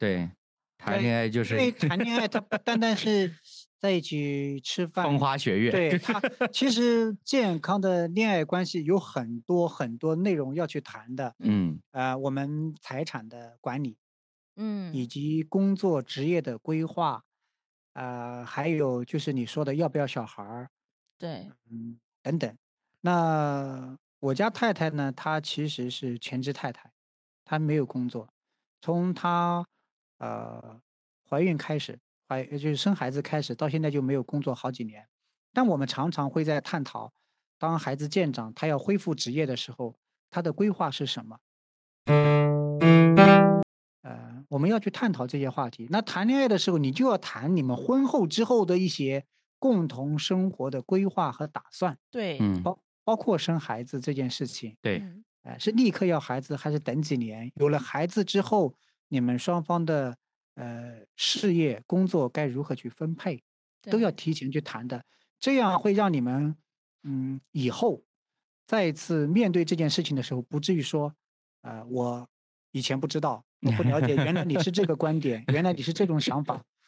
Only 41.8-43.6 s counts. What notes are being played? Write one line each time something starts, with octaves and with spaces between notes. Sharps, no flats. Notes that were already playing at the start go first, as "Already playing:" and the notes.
D3
E3
G3